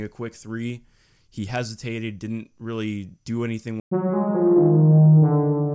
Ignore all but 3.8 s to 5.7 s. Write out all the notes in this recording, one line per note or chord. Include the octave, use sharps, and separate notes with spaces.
F#3
G#3
F3
D#3
D3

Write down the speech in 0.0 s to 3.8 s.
a quick three, he hesitated, didn't really do anything